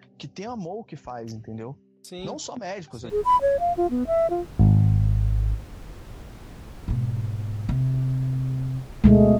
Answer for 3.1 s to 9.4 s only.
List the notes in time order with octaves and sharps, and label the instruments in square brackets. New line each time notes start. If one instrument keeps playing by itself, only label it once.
[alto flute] G#4
B5
C#5
F5
F4
B3
E5
F4
[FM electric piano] G#1
[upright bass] G#2 B2
C3
[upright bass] D2 [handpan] B2 G#3 A3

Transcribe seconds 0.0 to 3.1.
que tem amor o que faz, entendeu? Sim. Não só médicos, Sim.